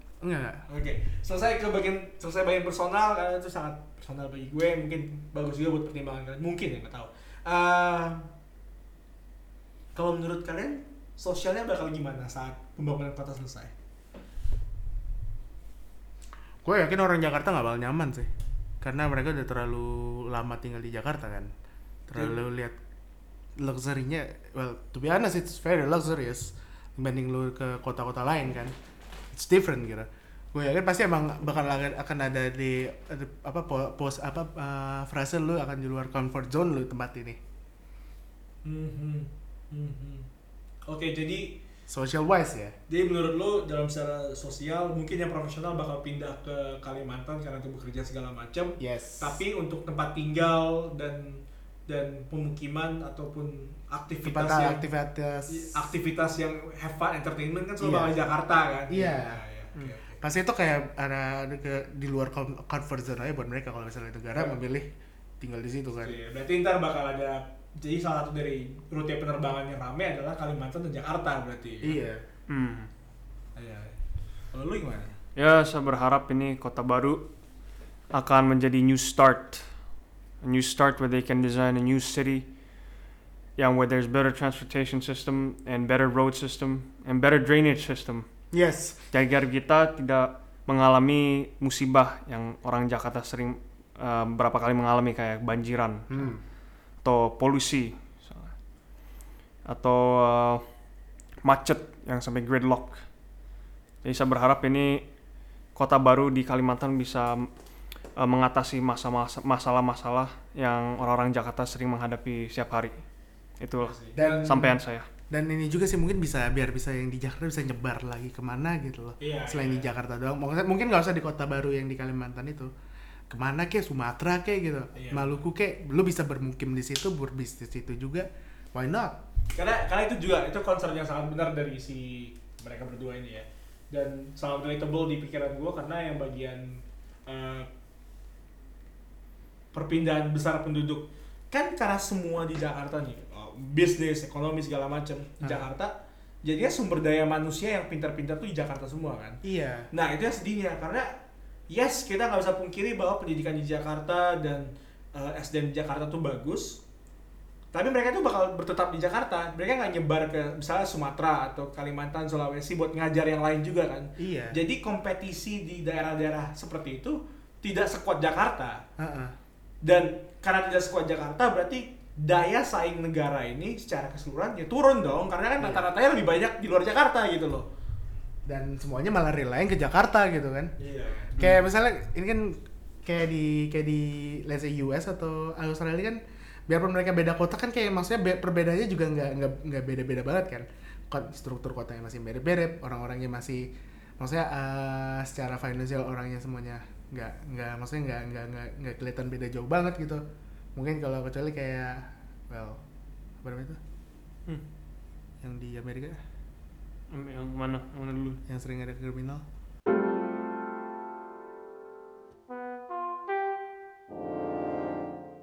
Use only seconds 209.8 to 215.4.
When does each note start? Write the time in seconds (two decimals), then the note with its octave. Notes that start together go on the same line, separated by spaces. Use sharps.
209.86 F#3 G3 A3 C4 F4 A4
212.50 B3
212.90 F4
213.28 G4
214.10 A1 F2 G#2 D3 F3 G4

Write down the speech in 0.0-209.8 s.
Enggak enggak. oke selesai ke bagian selesai bagian personal karena itu sangat personal bagi gue mungkin bagus juga buat pertimbangan kalian mungkin ya nggak tahu Eh, kalau menurut kalian sosialnya bakal gimana saat pembangunan kota selesai Gue yakin orang Jakarta nggak bakal nyaman sih. Karena mereka udah terlalu lama tinggal di Jakarta kan. Terlalu lihat luxury-nya. Well, to be honest it's very luxurious dibanding lu ke kota-kota lain kan. It's different gitu. Gue yakin pasti emang bakal akan akan ada di apa po- pos apa uh, frase lu akan di luar comfort zone lu tempat ini. Mhm. Mhm. oke jadi Social wise ya. Jadi menurut lo dalam secara sosial mungkin yang profesional bakal pindah ke Kalimantan karena untuk bekerja segala macam. Yes. Tapi untuk tempat tinggal dan dan pemukiman ataupun aktivitas tempat yang aktivitas aktivitas yang have fun entertainment kan selalu Iya. bakal di Jakarta kan. Iya. iya, oke, oke. Pasti itu kayak ada, ada ke di luar com- comfort zone aja buat mereka kalau misalnya negara Iya. memilih tinggal di situ kan. Iya, berarti ntar bakal ada jadi salah satu dari rute penerbangan yang ramai adalah Kalimantan dan Jakarta berarti. Iya. Hmm. Iya. Kalau lu gimana? Ya, saya berharap ini kota baru akan menjadi new start. A new start where they can design a new city yang where there's better transportation system and better road system and better drainage system. Yes. Agar kita tidak mengalami musibah yang orang Jakarta sering uh, berapa kali mengalami kayak banjiran Hmm. atau polusi misalnya. atau uh, macet yang sampai gridlock. Jadi saya berharap ini kota baru di Kalimantan bisa uh, mengatasi masalah-masalah yang orang-orang Jakarta sering menghadapi setiap hari. Itu Dan sampaian saya. Dan ini juga sih mungkin bisa biar bisa yang di Jakarta bisa nyebar lagi ke mana gitu loh. Iya, Selain iya. di Jakarta doang. Mungkin mungkin nggak usah di kota baru yang di Kalimantan itu. Ke mana kek Sumatera kek gitu. Iya. Maluku kek lu bisa bermukim di situ, berbisnis di situ juga. Why not? karena karena itu juga itu concern yang sangat benar dari si mereka berdua ini ya dan sangat relatable di pikiran gue karena yang bagian eh, perpindahan besar penduduk kan karena semua di Jakarta nih oh, bisnis ekonomi segala macam di Ah. Jakarta jadinya sumber daya manusia yang pintar-pintar tuh di Jakarta semua kan Iya. Nah itu yang sedihnya karena yes kita nggak bisa pungkiri bahwa pendidikan di Jakarta dan eh, SDM di Jakarta tuh bagus, tapi mereka tuh bakal bertetap di Jakarta. Mereka nggak nyebar ke misalnya Sumatera atau Kalimantan, Sulawesi buat ngajar yang lain juga kan. Iya. Jadi kompetisi di daerah-daerah seperti itu tidak sekuat Jakarta Heeh. Dan karena tidak sekuat Jakarta berarti daya saing negara ini secara keseluruhan ya turun dong karena kan Iya. rata-ratanya lebih banyak di luar Jakarta gitu loh. Dan semuanya malah relying ke Jakarta gitu kan. Iya. Kayak misalnya ini kan kayak di kayak di let's say US atau Australia kan biarpun mereka beda kota kan kayak maksudnya be- perbedaannya juga nggak nggak nggak beda-beda banget kan. Struktur kotanya masih mirip-mirip, orang-orangnya masih maksudnya eh, secara financial orangnya semuanya nggak nggak maksudnya nggak nggak nggak nggak kelihatan beda jauh banget gitu. Mungkin kalau kecuali kayak well apa namanya itu Hmm. yang di Amerika Yang mana? Yang mana dulu? yang sering ada kriminal.